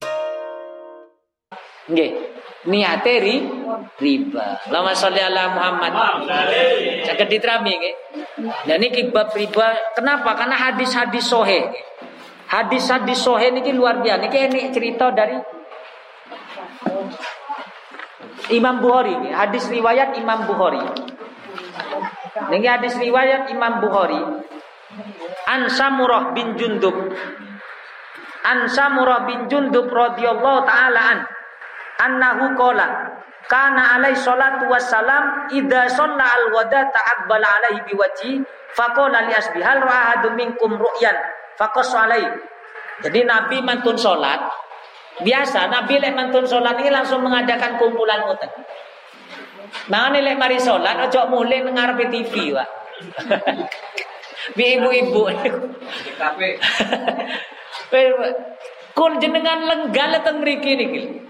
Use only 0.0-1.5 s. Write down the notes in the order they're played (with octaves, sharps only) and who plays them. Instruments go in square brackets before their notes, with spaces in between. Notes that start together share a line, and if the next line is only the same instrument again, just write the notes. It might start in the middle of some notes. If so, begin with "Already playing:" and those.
[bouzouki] D#4 F4 A#4 C#5